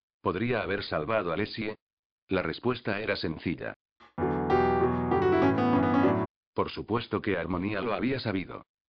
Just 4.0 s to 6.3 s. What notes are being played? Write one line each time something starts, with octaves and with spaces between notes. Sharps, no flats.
E2 D3 F#3
E2 B2 F#3 G4
E2 B2 F#3
G2 D3 F#3 G4
F#4
E4
A2 E3 C#4
B3
G2 E3 C#4
B3
C#4
A2 F#3 D4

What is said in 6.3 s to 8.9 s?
Por supuesto que Armonía lo había sabido.